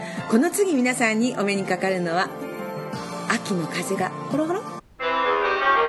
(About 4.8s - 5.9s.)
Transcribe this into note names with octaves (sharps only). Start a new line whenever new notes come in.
E3 C4
E2
D#4 F#4 G4
F3 A3 C#4 G4
D#3 A#3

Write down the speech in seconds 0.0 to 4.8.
この次皆さんにお目にかかるのは秋の風がホロホロっ